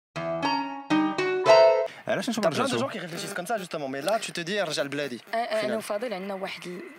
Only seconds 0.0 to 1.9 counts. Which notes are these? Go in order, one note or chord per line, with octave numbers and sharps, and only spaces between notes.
E2
C#4 A#5
G3 D#4
F#4
A4 B4 C5 D5 E5 A#5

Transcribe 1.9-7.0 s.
Et là, Plein de gens qui réfléchissent comme ça justement, mais là tu te dis Arjal Bladi. أنا وفاضل عندنا واحد ال-